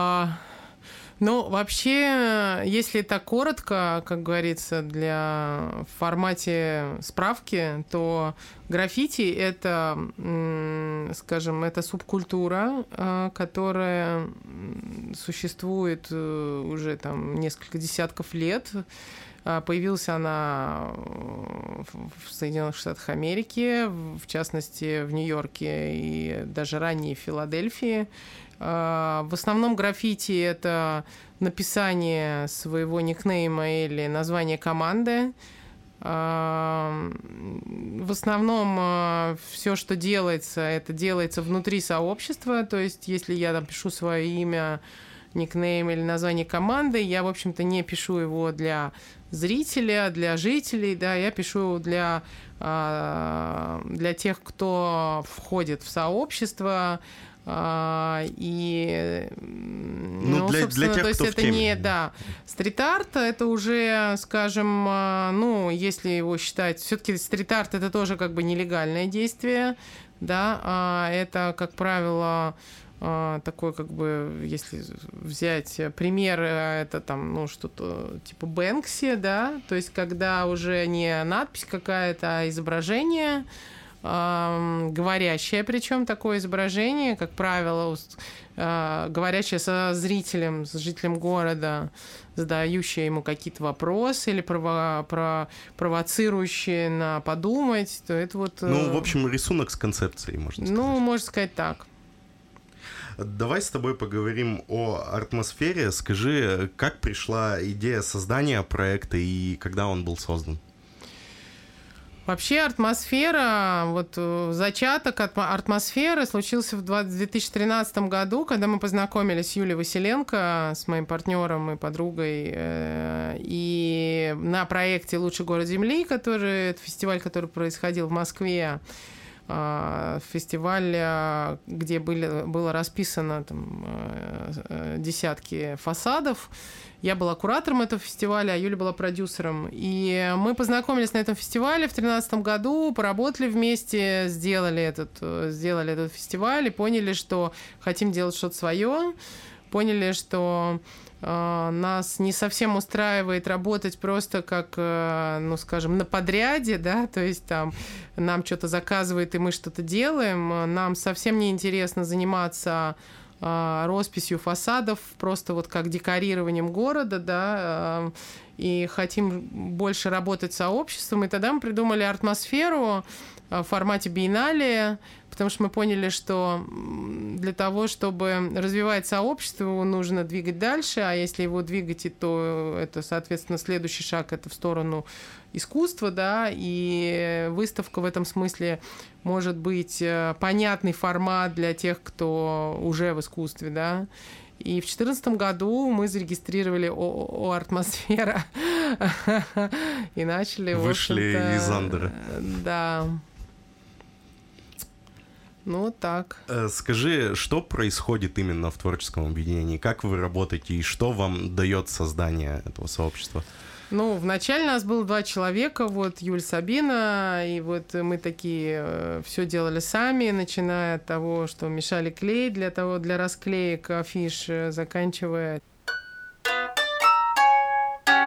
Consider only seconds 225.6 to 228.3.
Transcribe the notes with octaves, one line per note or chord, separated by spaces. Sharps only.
F#6
B3 F4
D5
A#5 C#6 E6
C#5 G#5
C#4 F#4 G4